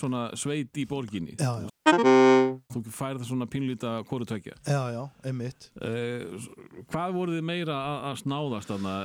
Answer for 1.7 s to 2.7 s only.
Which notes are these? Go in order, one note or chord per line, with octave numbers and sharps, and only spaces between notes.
D#4
F3
A#3
C3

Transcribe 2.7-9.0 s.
þú færið það svona pínlýta hvoru tvekja já, já, einmitt uh, Hvað voruð þið meira að, að snáðast þarna?